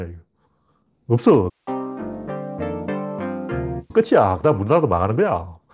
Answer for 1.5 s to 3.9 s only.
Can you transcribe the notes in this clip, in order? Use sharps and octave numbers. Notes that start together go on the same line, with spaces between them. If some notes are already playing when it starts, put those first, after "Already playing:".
C3 G3 C4 D#4 G4
G1 G2 F3 A3 D#4
D3 G3 C4 G4
F2 D#3 A#3 D4 A4
D3 G3 D4 A4 C5
G2 F3 C4
D2 C3 F3 A#3 F4